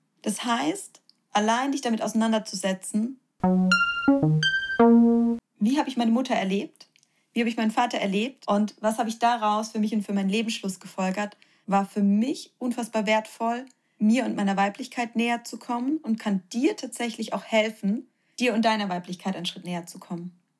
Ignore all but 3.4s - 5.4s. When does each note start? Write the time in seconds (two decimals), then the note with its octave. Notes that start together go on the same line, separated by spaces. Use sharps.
3.44 F#3
3.72 F6
4.08 C#4
4.23 D#3
4.43 G6
4.79 A#3